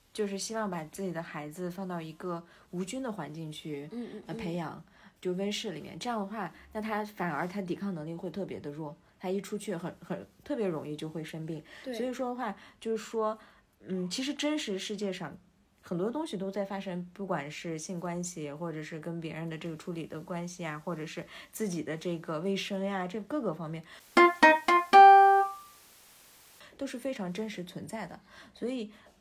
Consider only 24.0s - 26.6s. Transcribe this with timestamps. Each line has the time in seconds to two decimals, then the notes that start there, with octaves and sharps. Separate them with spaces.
24.17 F4
24.43 D#4
24.68 F4
24.93 G4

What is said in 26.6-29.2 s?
都是非常真实存在的。所以，